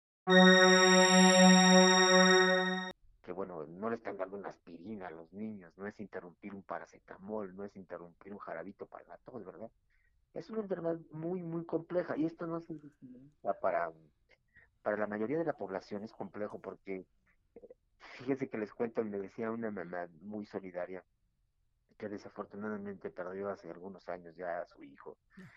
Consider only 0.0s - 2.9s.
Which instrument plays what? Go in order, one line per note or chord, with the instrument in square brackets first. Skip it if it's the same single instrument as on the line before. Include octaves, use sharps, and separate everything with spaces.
[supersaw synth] F#3 A#6